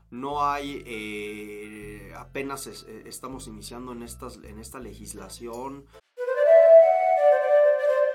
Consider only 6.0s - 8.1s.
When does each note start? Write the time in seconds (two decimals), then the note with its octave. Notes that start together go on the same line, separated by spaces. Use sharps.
6.18 B4
6.27 C5
6.35 D5
6.45 E5
6.80 F#5
7.16 D5
7.31 C5
7.40 D5
7.63 C5
7.77 D5
7.88 C5